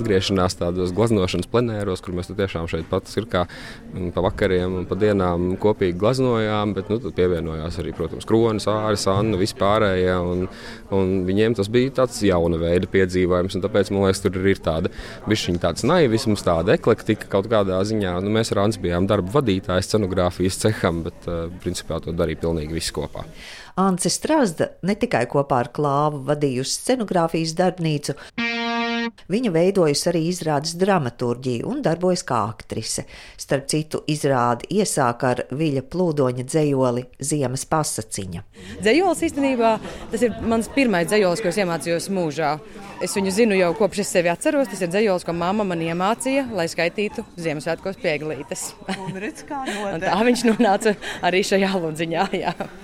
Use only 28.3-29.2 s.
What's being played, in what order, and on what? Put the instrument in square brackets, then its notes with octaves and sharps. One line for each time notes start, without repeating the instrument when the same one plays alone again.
[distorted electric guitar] A#3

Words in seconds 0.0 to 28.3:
atgriešanās tādos glaznošanas plenēros, kur mēs tiešām šeit pat ir kā mm, pa vakariem un pa dienām kopīgi glaznojām. Bet nu, tad pievienojās arī, protams, Kronis, Āris, Anna, vispārējie. Un, un viņiem tas bija tāds jauna veida piedzīvojums. un Tāpēc man liekas, tur ir tāda bišķiņa tāds naivisms, tāda eklektika kaut kādā ziņā. Nu, mēs ar Ansu bijām darba vadītāji scenogrāfijas ceham, bet uh, principā to darīja pilnīgi visi kopā. Ance Strasda ne tikai kopā ar Klāvu vadījusi scenogrāfijas darbnīcu,